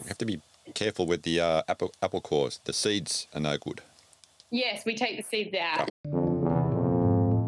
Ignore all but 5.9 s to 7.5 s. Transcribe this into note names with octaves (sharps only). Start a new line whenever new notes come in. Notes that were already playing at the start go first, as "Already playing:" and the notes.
D3
F2
C#3
E2
C3
F2 A#2
G#2
A2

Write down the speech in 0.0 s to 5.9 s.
Ooh, have to be careful with the uh, apple apple cores. The seeds are no good. Yes, we take the seeds out.